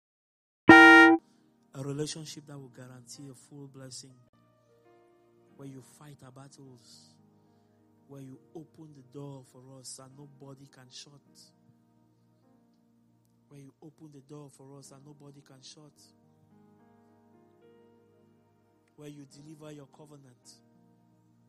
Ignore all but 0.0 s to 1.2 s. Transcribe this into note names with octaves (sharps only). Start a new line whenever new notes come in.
E4 A#4 G5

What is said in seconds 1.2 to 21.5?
A relationship that will guarantee a full blessing. Where you fight our battles. Where you open the door for us and nobody can shut. Where you open the door for us and nobody can shut. Where you deliver your covenant.